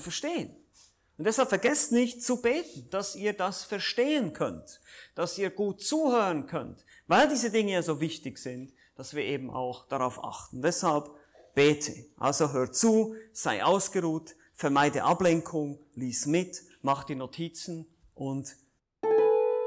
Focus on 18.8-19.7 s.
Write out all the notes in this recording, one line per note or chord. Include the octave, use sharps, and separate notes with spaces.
A4
G#5
B4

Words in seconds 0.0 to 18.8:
verstehen. Und deshalb vergesst nicht zu beten, dass ihr das verstehen könnt, dass ihr gut zuhören könnt, weil diese Dinge ja so wichtig sind, dass wir eben auch darauf achten. Deshalb bete. Also hör zu, sei ausgeruht, vermeide Ablenkung, lies mit, mach die Notizen und